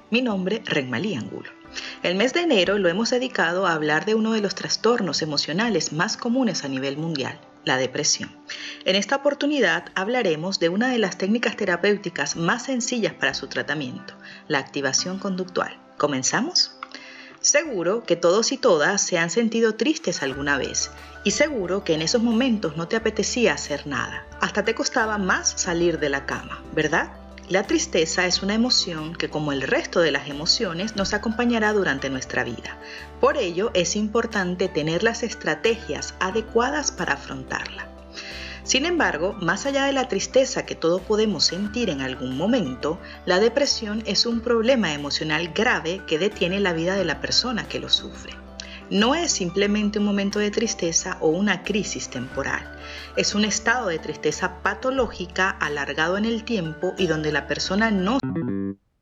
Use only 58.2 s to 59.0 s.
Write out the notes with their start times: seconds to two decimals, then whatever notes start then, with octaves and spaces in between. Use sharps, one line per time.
58.23 C3
58.29 F#2
58.36 E3
58.42 B2
58.48 G2